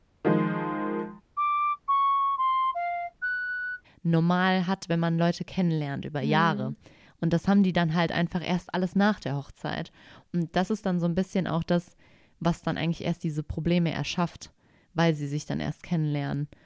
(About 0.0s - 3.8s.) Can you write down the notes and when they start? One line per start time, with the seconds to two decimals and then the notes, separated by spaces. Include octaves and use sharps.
0.25 D#3 F3 G#3
1.37 D6
1.88 C#6
2.38 C6
2.74 F5
3.22 F#6